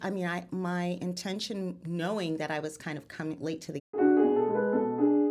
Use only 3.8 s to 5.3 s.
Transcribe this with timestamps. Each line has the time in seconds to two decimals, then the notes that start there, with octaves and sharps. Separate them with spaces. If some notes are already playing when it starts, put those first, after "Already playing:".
3.93 G#4
3.98 D4 F#4
4.17 G#4
4.23 B2
4.36 A4
4.48 G#3
4.55 B4
4.73 B2 A4
4.98 D4 G#4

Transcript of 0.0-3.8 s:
I mean, I my intention, knowing that I was kind of coming late to the